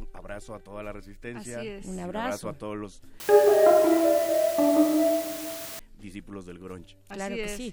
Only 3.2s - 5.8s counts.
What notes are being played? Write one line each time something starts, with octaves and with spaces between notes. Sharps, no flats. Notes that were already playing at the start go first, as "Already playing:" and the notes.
G#4 D5
G4 E5
D#5
F4
E4 E5
D5
E5
D#5
E5
D4
D#4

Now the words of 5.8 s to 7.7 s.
discípulos del grunge. Claro Así que es, sí.